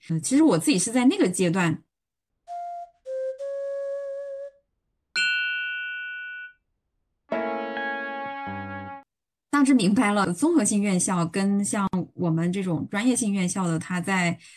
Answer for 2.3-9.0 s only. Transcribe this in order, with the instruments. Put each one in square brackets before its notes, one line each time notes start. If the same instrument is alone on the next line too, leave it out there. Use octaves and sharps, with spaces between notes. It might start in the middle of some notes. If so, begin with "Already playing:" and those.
[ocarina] F5
C5
C#5
[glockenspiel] F#6 D7 E7 F7 G7
[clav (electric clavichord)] A3 A#3 E4 [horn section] C#4 [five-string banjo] E5
[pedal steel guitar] G#5
[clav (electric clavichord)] G2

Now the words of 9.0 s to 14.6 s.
大致明白了，综合性院校跟像我们这种专业性院校的，它在